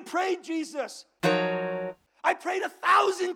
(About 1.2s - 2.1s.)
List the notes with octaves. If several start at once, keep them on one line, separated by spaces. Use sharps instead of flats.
F3 F#3 D#4 A#4 C#5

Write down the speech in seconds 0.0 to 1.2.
prayed, Jesus.